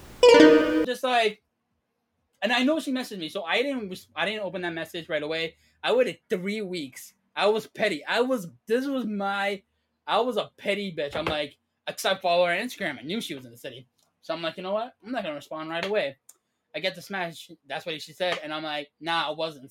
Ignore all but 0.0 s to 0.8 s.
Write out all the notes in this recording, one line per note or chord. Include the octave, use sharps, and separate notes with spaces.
B4
A#4
D4
D#4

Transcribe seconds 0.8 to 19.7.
just like, and I know she messaged me, so I didn't. I didn't open that message right away. I waited three weeks. I was petty. I was. This was my. I was a petty bitch. I'm like, except I follow her on Instagram. I knew she was in the city, so I'm like, you know what? I'm not gonna respond right away. I get the smash. That's what she said, and I'm like, nah, I wasn't